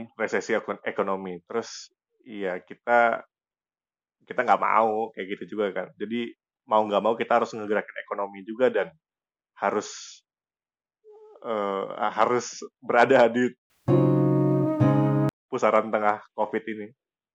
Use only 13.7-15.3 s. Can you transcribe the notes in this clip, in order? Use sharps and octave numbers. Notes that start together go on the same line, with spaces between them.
C#3 F#3 C4 D#4 F4
C#3 G#3 C4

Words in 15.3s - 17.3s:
pusaran tengah COVID ini.